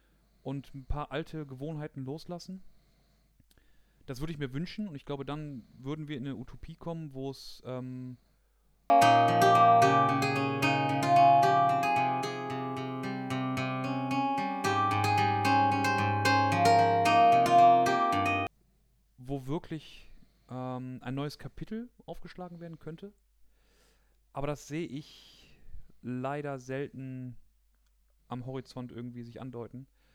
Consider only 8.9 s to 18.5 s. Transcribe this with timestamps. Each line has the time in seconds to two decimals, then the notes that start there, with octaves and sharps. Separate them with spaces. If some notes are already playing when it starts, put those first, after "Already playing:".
Already playing: A#3 C#4
9.01 A#2 D#4
9.28 F3
9.41 G4
9.55 A#3
9.82 C#3 G4
10.09 C#3
10.22 G#4
10.36 C#4
10.62 C#3 D#4
10.89 C#3
11.03 F4
11.16 C#4
11.42 F3 G4
11.69 C4
11.83 G#4
11.96 C3
12.23 C3 G#4
12.50 C3
12.77 C3
13.03 G3
13.30 C3
13.57 C3
13.84 C#4
14.11 C#4
14.38 G3
14.64 G#2 G4
14.91 G#2
15.04 G#4
15.18 G3
15.45 C#4 C5
15.72 C#4
15.84 C5
15.98 G#2
16.25 C#4 C5
16.52 F3
16.65 A#4
16.79 F3
17.05 A#3 D#4
17.32 C3
17.46 F4
17.58 A#3
17.86 A#3 G4
18.12 G2
18.26 D#5